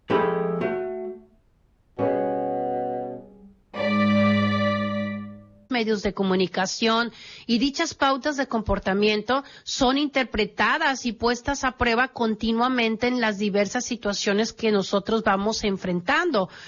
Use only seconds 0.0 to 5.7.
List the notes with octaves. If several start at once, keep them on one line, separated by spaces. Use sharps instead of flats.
F2 G#3 A3 G4 G#4 B5
A3 F#4
B2 G3 B3 C#4 G#4
G#2 D5 B6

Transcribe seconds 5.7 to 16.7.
medios de comunicación, y dichas pautas de comportamiento son interpretadas y puestas a prueba continuamente en las diversas situaciones que nosotros vamos enfrentando.